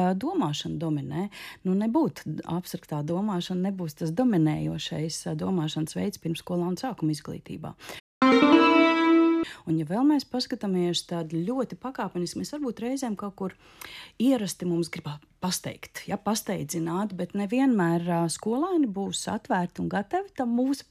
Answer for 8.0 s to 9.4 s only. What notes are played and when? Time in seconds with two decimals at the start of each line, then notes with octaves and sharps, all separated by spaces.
8.22 C4
8.32 A#4
8.42 D4
8.52 E4